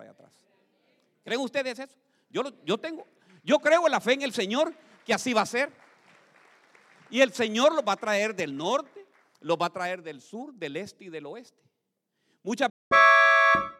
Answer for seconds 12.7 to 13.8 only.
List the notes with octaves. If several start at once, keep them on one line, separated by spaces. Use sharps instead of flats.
C#5 E5 C#6 D6